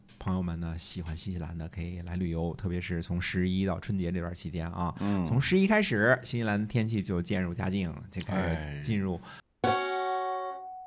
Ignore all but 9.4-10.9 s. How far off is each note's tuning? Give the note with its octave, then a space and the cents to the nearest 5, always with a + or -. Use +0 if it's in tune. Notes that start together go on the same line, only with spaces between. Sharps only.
C#4 +0 F#4 +20 F#5 +10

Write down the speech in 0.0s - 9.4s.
朋友们呢喜欢新西兰的可以来旅游，特别是从十一到春节这段期间啊，从十一开始，新西兰的天气就渐入佳境，就开始进入